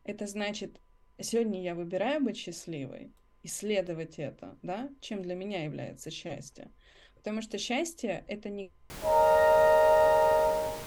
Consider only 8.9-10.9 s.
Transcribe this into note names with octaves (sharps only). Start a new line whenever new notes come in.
G#4 A#4 C#5 D#5 G#5 A#5